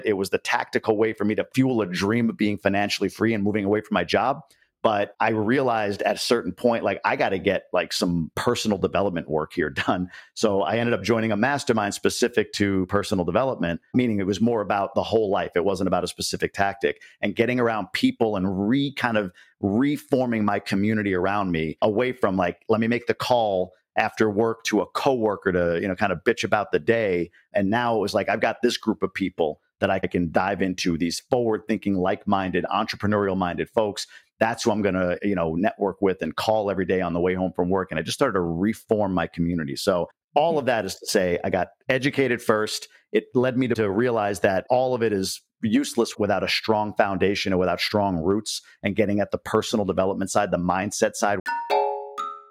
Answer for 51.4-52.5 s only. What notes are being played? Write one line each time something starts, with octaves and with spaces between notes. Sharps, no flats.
A#5 F#6 A6
G#4 C#5 D#5 F#5 G#5 A5
D#6 E6